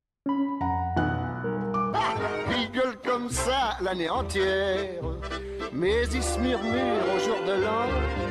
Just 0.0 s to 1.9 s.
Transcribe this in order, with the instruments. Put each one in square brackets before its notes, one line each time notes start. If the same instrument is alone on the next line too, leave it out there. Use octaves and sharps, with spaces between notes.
[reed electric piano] C#4 B5
[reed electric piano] F2 F#5 [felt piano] A#5
[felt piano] B1 B3 F#6
[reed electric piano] G3 A#4
[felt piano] D6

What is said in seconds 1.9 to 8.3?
ils gueulent comme ça l'année entière, mais ils se murmurent au jour de l'an.